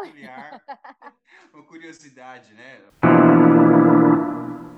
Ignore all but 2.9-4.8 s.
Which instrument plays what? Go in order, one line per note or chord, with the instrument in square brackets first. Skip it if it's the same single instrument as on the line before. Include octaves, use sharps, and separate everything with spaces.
[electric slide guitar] B2 E3 F3 [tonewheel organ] A#3 D4 E4